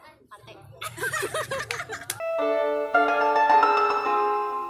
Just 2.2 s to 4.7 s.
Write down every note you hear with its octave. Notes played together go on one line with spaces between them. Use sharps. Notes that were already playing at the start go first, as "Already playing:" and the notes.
Already playing: E5
D4 A4
D4 A4 F5
G#5
A5
A5
C4 F4 G#4 A5
E6
E6
E6
C4 F4 G#4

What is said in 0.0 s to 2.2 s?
pantai